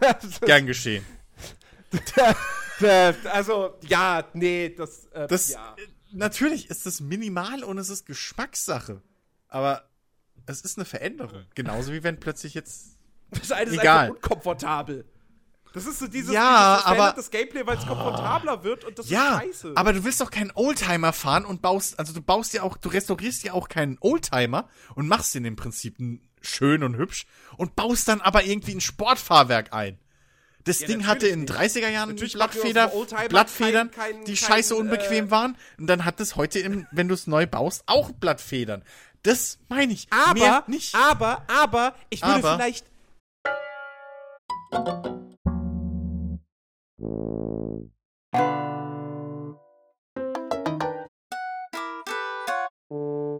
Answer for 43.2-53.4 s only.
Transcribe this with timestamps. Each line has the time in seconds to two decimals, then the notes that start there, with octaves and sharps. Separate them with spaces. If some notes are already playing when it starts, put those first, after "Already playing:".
43.45 C#5 D5 G#5 F6 B6
44.50 B5
44.73 D#2 B2 A3 F5 F#5 C#6
44.86 F3 D5 C#6
45.04 B1 B2
45.46 D#2 F3 F#3 A#3
47.01 A1
48.34 B2 D3 D4 F4 B4 F#5
50.16 C4
50.35 E4
50.51 C#4 A#4 E5
50.66 D#3 E4 D#5
50.80 D#3 D4 B4 G5 A#5
51.32 F#5
51.73 E4 A#4 D6
52.07 G4 A4 B4
52.47 F4 C#5 F#5
52.91 D3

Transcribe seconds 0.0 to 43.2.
gern geschehen. Äh, also, ja, nee, das, äh, Das, ja. äh, natürlich ist es minimal und es ist Geschmackssache. Aber es ist eine Veränderung. Genauso wie wenn plötzlich jetzt Das eine ist egal. einfach unkomfortabel. Das ist so dieses, Ja, dieses aber- das Gameplay, weil es komfortabler wird und das Ja, ist scheiße. aber du willst doch keinen Oldtimer fahren und baust, also du baust ja auch, du restaurierst ja auch keinen Oldtimer und machst den im Prinzip schön und hübsch und baust dann aber irgendwie ein Sportfahrwerk ein. Das Ja, Ding hatte in den natürlich 30er Jahren Natürlich Blattfeder, Blattfedern, kein- kein- die kein, scheiße unbequem äh, waren. Und dann hat es heute, im, wenn du es neu baust, auch Blattfedern. Das meine ich. Aber, nicht. aber, aber, ich würde Aber- vielleicht